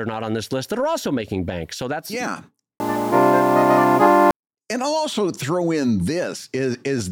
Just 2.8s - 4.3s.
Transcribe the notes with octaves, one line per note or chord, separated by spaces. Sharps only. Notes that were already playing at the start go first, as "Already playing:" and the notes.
Already playing: A#2 G#3 D4
D5
C3 G3 D4 F4 A#4
C5
D#5
D#5
D5
G3 D4 F4 G#4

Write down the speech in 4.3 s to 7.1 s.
And I'll also throw in this is, is